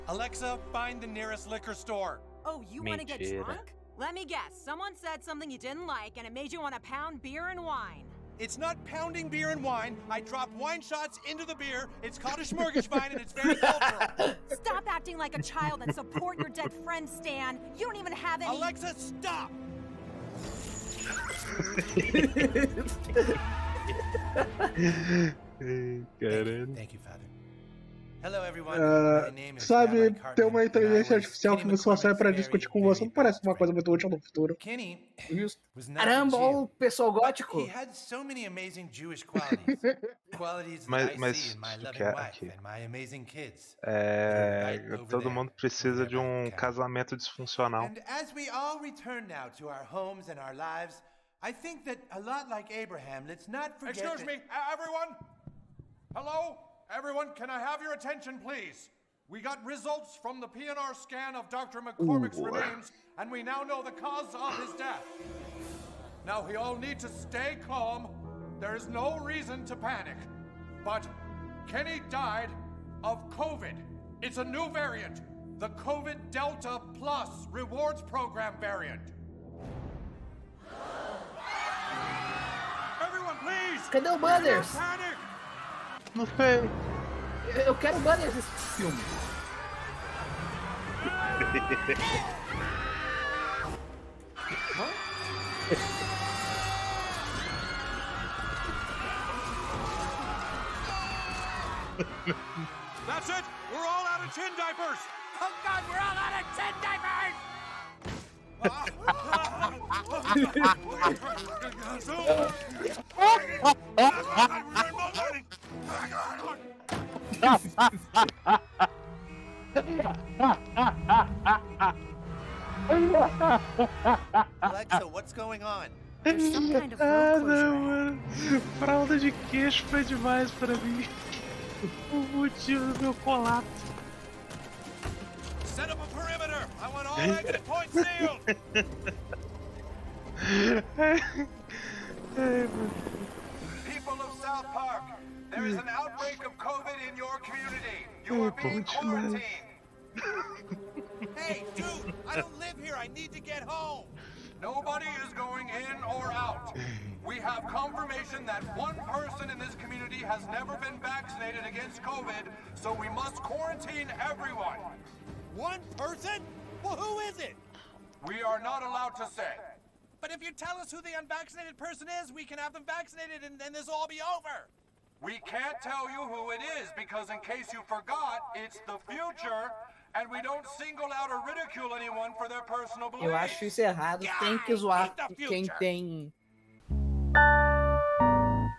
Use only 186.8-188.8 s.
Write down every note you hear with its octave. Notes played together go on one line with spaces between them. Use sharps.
C#2
D5 A5 F#6 A6
A1 B3 A#5